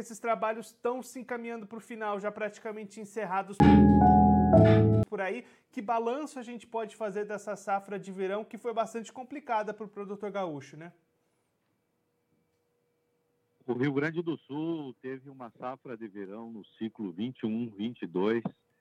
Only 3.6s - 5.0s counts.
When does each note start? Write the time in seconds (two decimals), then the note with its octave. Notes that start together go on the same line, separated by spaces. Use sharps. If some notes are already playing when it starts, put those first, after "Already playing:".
Already playing: E1 D2 C#3 G#3 G#5
4.01 F#5
4.53 A2 E3 A3 E4 E5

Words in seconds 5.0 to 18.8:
por aí, que balanço a gente pode fazer dessa safra de verão que foi bastante complicada para o produtor gaúcho, né? O Rio Grande do Sul teve uma safra de verão no ciclo 21-22